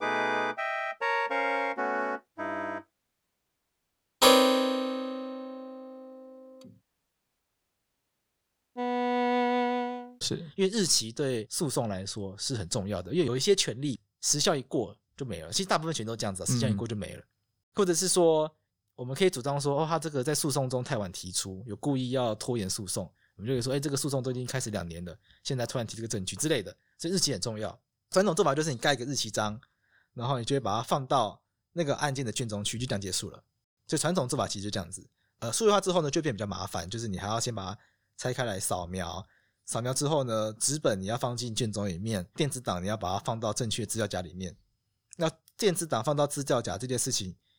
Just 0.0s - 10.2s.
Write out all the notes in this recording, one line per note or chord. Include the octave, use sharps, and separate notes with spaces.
B2 A3 D#4 G#4 B4 D6
D#5 E5 G5
A#4 C#5 A5 A#5
C#4 A#4 C5 F5 C#6
A3 B3 C#4 F#4
G2 D#4 E4
C4 D#4 A#4 B4 C#5 D5
B3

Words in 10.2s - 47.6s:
是因为日期对诉讼来说是很重要的，因为有一些权利时效一过就没了，其实大部分全都这样子、啊，时效一过就没了，或者是说我们可以主张说，哦，他这个在诉讼中太晚提出，有故意要拖延诉讼，我们就可以说，哎，这个诉讼都已经开始两年了，现在突然提这个证据之类的，所以日期很重要。传统做法就是你盖一个日期章，然后你就会把它放到那个案件的卷宗去，就这样结束了。所以传统做法其实就这样子。呃，数字化之后呢，就变比较麻烦，就是你还要先把它拆开来扫描，扫描之后呢，纸本你要放进卷宗里面，电子档你要把它放到正确资料夹里面。那电子档放到资料夹这件事情